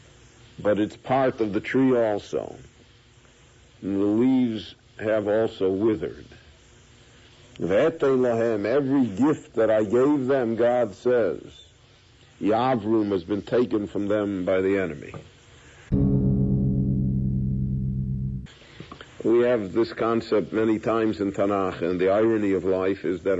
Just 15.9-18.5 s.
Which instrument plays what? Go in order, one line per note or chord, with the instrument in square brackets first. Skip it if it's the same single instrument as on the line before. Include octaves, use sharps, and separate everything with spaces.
[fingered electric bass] F#1 C2 C#3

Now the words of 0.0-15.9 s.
but it's part of the tree also. And the leaves have also withered. Every gift that I gave them, God says, Yavrum has been taken from them by the enemy.